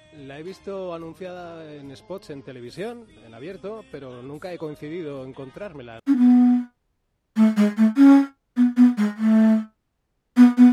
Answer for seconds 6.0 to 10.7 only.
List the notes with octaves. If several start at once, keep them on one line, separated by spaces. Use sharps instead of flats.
C#4
B3
A3
G#3
A3
C#4
B3
B3
G#3
A3
B3
B3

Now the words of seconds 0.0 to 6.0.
La he visto anunciada en spots en televisión, en abierto, pero nunca he coincidido en encontrármela.